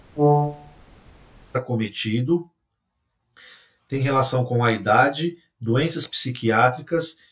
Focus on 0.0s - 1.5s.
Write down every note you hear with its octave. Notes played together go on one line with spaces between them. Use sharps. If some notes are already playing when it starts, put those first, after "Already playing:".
D3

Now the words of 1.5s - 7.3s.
acometido, tem relação com a idade, doenças psiquiátricas